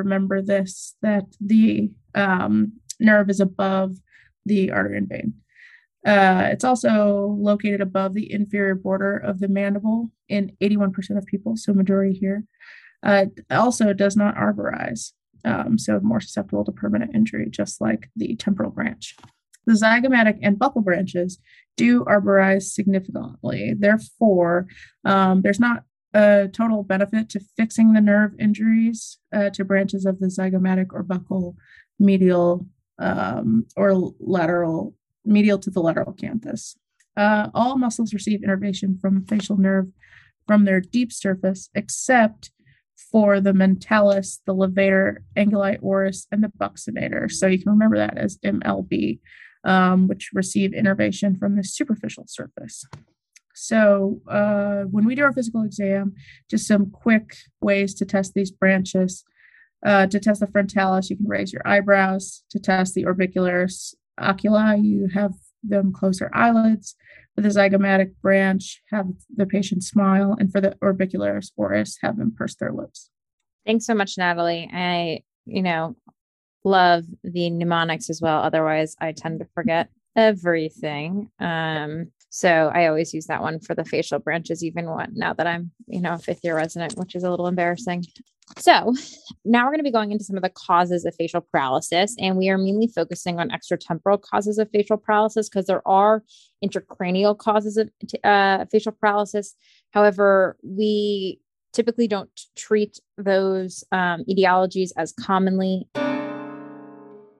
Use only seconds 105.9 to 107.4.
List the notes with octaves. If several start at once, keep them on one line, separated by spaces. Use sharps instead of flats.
C#3 G#3 A#3 C4 D4 A4